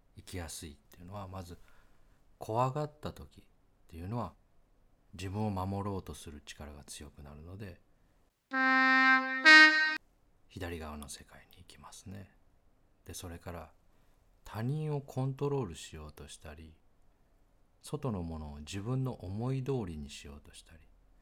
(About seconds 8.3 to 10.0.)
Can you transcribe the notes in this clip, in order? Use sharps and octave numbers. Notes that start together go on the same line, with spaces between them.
C4
D#4